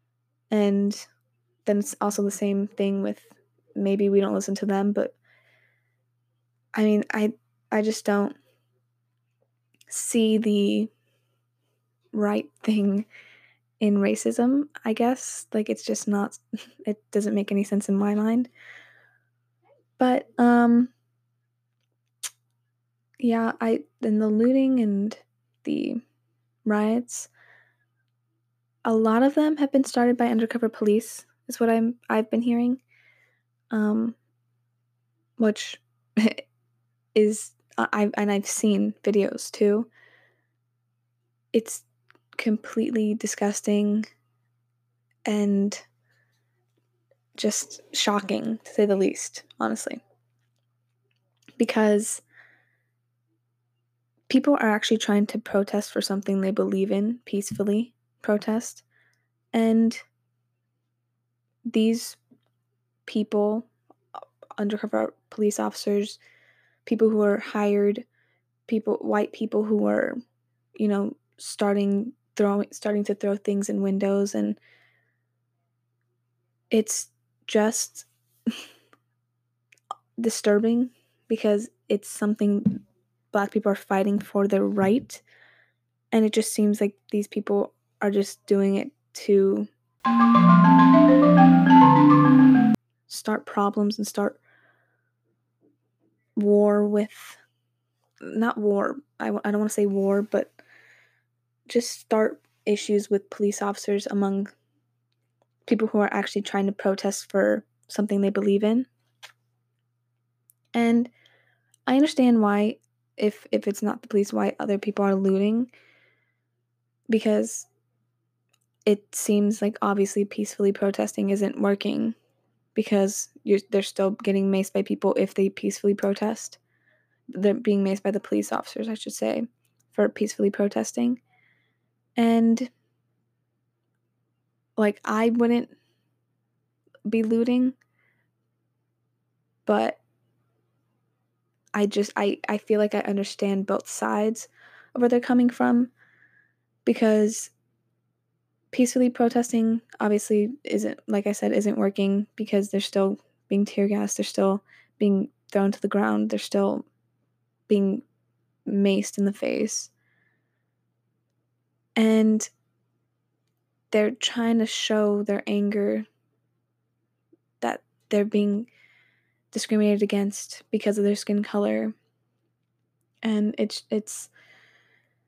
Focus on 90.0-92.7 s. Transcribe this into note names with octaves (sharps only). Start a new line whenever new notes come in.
A#3 C6
A#3 D6
F3 C6
G3 C6
C4 A5
C4 C6
D4 E5
D4 C5
F3 D5
C4 G5
G3
C4 A5
D3 A#5
D4 C6
D3 D6
C4
C4
A3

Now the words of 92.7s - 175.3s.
start problems and start war with not war I w- I don't want to say war but just start issues with police officers among people who are actually trying to protest for something they believe in. And i understand why if if it's not the police why other people are looting because it seems like obviously peacefully protesting isn't working because they're still getting maced by people if they peacefully protest. They're being maced by the police officers, I should say, for peacefully protesting. And like I wouldn't be looting, but I just I I feel like I understand both sides of where they're coming from because peacefully protesting obviously isn't like I said isn't working because they're still being tear gassed, they're still being thrown to the ground, they're still being maced in the face. And they're trying to show their anger that they're being discriminated against because of their skin color. And it's it's